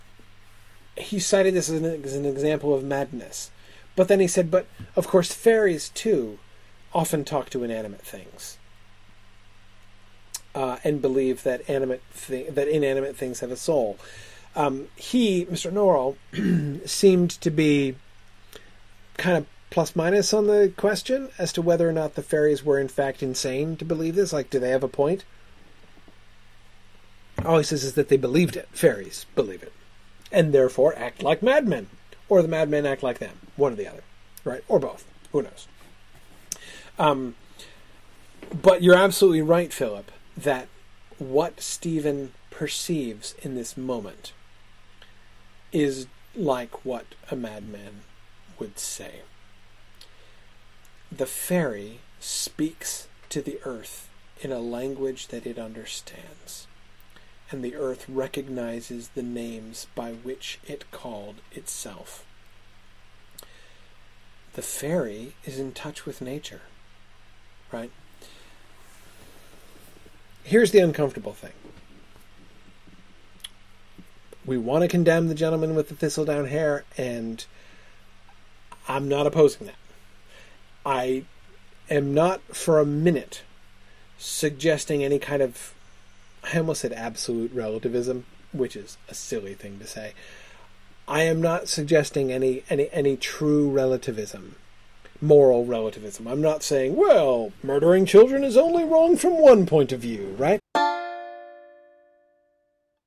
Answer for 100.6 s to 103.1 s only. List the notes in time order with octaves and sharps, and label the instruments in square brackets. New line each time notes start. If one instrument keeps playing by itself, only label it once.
[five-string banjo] D4 F4 A5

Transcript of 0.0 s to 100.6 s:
he cited this as an, as an example of madness. But then he said, but of course, fairies too often talk to inanimate things uh, and believe that animate thi- that inanimate things have a soul. Um, he, Mr. Norrell, seemed to be kind of plus minus on the question as to whether or not the fairies were in fact insane to believe this? Like, do they have a point? All he says is that they believed it. Fairies believe it. And therefore act like madmen. Or the madmen act like them. One or the other. Right? Or both. Who knows? Um, but you're absolutely right, Philip, that what Stephen perceives in this moment is like what a madman would say. The fairy speaks to the earth in a language that it understands, and the earth recognizes the names by which it called itself. The fairy is in touch with nature, right? Here's the uncomfortable thing. We want to condemn the gentleman with the thistledown hair, and I'm not opposing that. I am not for a minute suggesting any kind of, I almost said absolute relativism, which is a silly thing to say. I am not suggesting any, any, any true relativism moral relativism. I'm not saying, well, murdering children is only wrong from one point of view, right?